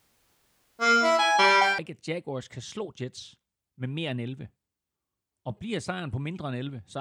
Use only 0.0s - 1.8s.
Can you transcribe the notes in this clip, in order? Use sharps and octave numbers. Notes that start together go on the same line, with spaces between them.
A#3
E4
G#5
G3
G5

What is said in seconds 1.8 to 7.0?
ikke, at Jaguars kan slå Jets med mere end 11. Og bliver sejren på mindre end 11, så